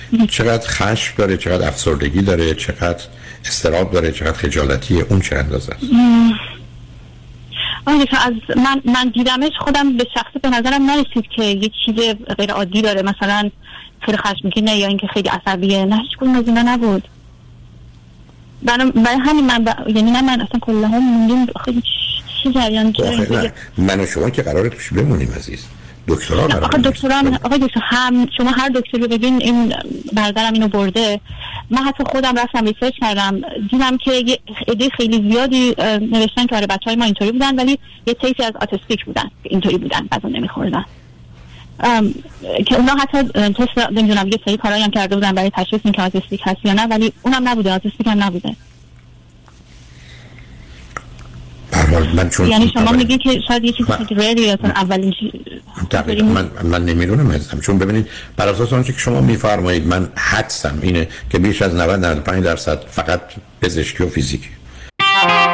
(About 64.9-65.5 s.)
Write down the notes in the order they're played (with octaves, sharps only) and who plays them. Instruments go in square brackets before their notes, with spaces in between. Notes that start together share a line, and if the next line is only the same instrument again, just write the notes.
[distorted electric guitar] G4
[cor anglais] G3
F3
[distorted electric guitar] G#4
G4